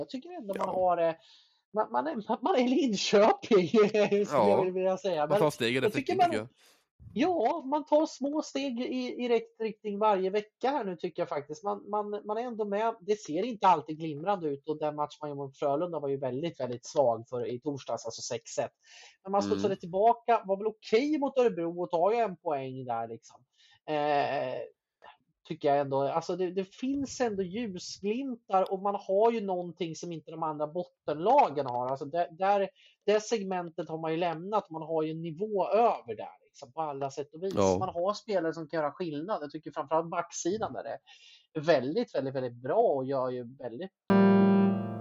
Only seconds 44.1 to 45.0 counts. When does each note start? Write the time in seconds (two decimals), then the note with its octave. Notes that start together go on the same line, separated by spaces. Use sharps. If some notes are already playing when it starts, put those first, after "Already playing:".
Already playing: A2 F3 G3 A#3
44.40 A2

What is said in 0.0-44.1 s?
Jag tycker ändå ja. man har det. Eh, man, man, är, man är Linköping, skulle ja. jag vilja säga. Men man tar steget rätt tycker man, Ja, man tar små steg i, i rätt riktning varje vecka här nu tycker jag faktiskt. Man, man, man är ändå med. Det ser inte alltid glimrande ut och den match man gjorde mot Frölunda var ju väldigt, väldigt svag för i torsdags, alltså 6-1. Men man studsade mm. tillbaka, var väl okej okay mot Örebro och tar ju en poäng där liksom. Eh, tycker jag ändå. Alltså det, det, finns ändå ljusglimtar och man har ju någonting som inte de andra bottenlagen har. Alltså där, där, det segmentet har man ju lämnat. Man har ju en nivå över där liksom, på alla sätt och vis. Ja. Man har spelare som kan göra skillnad. Jag tycker framförallt backsidan där det är väldigt, väldigt, väldigt bra och gör ju väldigt